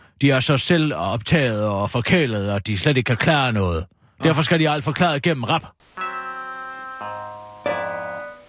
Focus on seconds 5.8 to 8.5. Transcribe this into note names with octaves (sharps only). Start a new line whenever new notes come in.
F#3 C4 E5
G#2
F2 G#2 B3 E4 D5